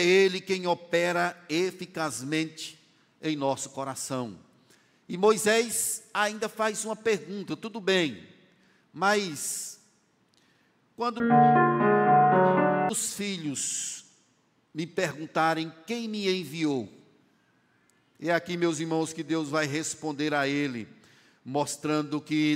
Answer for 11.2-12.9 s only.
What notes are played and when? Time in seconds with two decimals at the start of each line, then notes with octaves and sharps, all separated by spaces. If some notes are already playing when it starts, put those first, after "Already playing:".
Already playing: A#3
11.30 D3
11.55 F4
11.80 G#3
12.07 D3
12.32 F#3
12.57 D4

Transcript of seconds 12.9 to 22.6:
os filhos me perguntarem quem me enviou, é aqui, meus irmãos, que Deus vai responder a ele, mostrando que